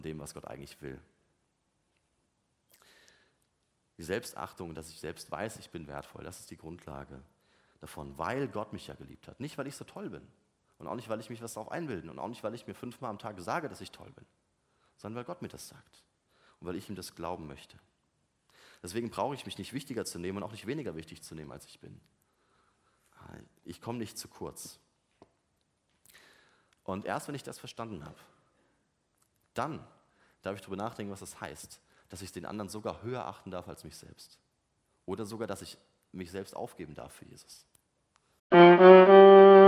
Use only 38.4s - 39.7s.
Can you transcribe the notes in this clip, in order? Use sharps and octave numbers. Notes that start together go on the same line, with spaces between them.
F3
F#3
G3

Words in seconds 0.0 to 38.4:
dem, was Gott eigentlich will. Die Selbstachtung, dass ich selbst weiß, ich bin wertvoll, das ist die Grundlage davon, weil Gott mich ja geliebt hat. Nicht, weil ich so toll bin und auch nicht, weil ich mich was darauf einbilden und auch nicht, weil ich mir fünfmal am Tag sage, dass ich toll bin, sondern weil Gott mir das sagt und weil ich ihm das glauben möchte. Deswegen brauche ich mich nicht wichtiger zu nehmen und auch nicht weniger wichtig zu nehmen, als ich bin. Ich komme nicht zu kurz. Und erst wenn ich das verstanden habe, dann darf ich darüber nachdenken, was das heißt, dass ich den anderen sogar höher achten darf als mich selbst. Oder sogar, dass ich mich selbst aufgeben darf für Jesus.